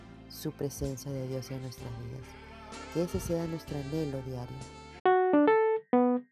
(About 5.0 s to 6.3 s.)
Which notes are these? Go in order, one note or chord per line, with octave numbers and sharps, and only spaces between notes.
F#4
D4
A4
B3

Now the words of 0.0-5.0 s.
su presencia de Dios en nuestras vidas. Que ese sea nuestro anhelo diario.